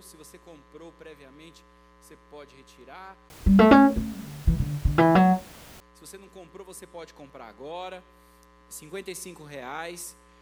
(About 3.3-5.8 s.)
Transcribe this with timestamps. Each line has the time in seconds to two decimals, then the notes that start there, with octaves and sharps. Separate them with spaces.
3.46 G3
3.59 A3
3.71 C#4
3.96 A3
4.22 D3
4.47 E3
4.59 D3
4.85 D3
4.98 E3
5.15 F#3